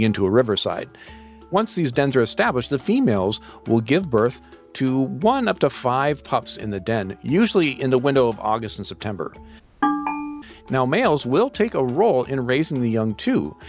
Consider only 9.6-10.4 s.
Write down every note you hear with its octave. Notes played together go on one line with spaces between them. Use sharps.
D4 D6
A5